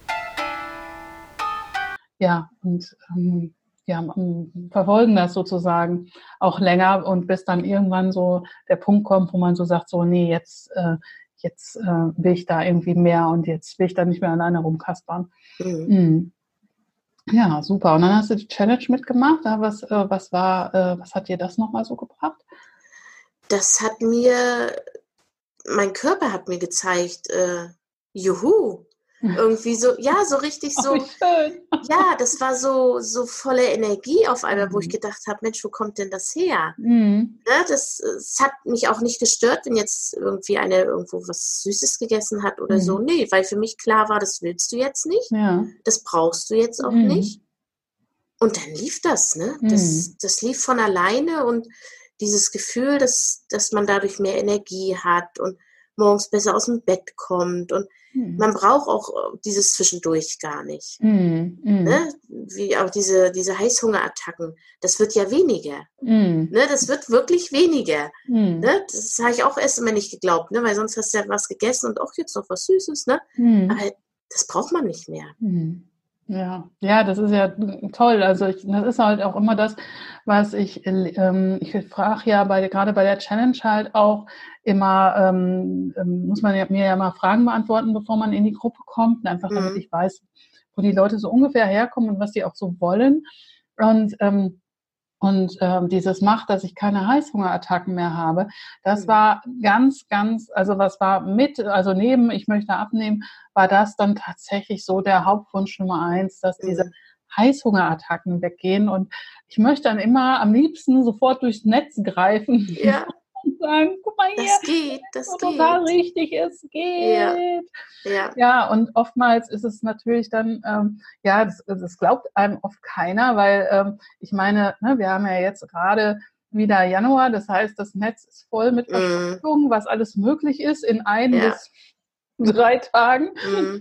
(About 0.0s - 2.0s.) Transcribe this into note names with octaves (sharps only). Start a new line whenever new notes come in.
E5 F5 A5
D4 E4 G#5
A4 G#5 D#6
F#4 G4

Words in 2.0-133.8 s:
ja und ähm, ja, verfolgen das sozusagen auch länger und bis dann irgendwann so der Punkt kommt, wo man so sagt, so, nee, jetzt, äh, jetzt äh, will ich da irgendwie mehr und jetzt will ich da nicht mehr alleine rumkaspern. Mhm. Mhm. Ja, super. Und dann hast du die Challenge mitgemacht. Was, äh, was war, äh, was hat dir das nochmal so gebracht? Das hat mir, mein Körper hat mir gezeigt, äh, juhu, irgendwie so, ja, so richtig so. Oh, ja, das war so, so volle Energie auf einmal, wo ich mhm. gedacht habe, Mensch, wo kommt denn das her? Mhm. Ja, das, das hat mich auch nicht gestört, wenn jetzt irgendwie einer irgendwo was Süßes gegessen hat oder mhm. so. Nee, weil für mich klar war, das willst du jetzt nicht. Ja. Das brauchst du jetzt auch mhm. nicht. Und dann lief das, ne? Das, mhm. das lief von alleine und dieses Gefühl, dass, dass man dadurch mehr Energie hat und morgens besser aus dem Bett kommt und hm. Man braucht auch äh, dieses Zwischendurch gar nicht. Hm. Hm. Ne? Wie auch diese, diese Heißhungerattacken. Das wird ja weniger. Hm. Ne? Das wird wirklich weniger. Ne? Das habe ich auch erst immer nicht geglaubt, ne? weil sonst hast du ja was gegessen und auch jetzt noch was Süßes. Ne? Aber das braucht man nicht mehr. Ja, ja, das ist ja toll. Also ich, das ist halt auch immer das, was ich, ähm, ich frage ja bei, gerade bei der Challenge halt auch immer, ähm, ähm, muss man ja, mir ja mal Fragen beantworten, bevor man in die Gruppe kommt, einfach damit mhm. ich weiß, wo die Leute so ungefähr herkommen und was die auch so wollen. Und ähm, und ähm, dieses macht, dass ich keine Heißhungerattacken mehr habe, das mhm. war ganz, ganz, also was war mit, also neben, ich möchte abnehmen, war das dann tatsächlich so der Hauptwunsch Nummer eins, dass mhm. diese Heißhungerattacken weggehen. Und ich möchte dann immer am liebsten sofort durchs Netz greifen. Ja. Und sagen, guck mal hier, das geht, das geht. total richtig, es geht. Ja. ja. Ja. und oftmals ist es natürlich dann, ähm, ja, das, das, glaubt einem oft keiner, weil ähm, ich meine, ne, wir haben ja jetzt gerade wieder Januar, das heißt, das Netz ist voll mit mhm. Versprechungen, mm. was alles möglich ist in ein ja. bis drei Tagen, mhm.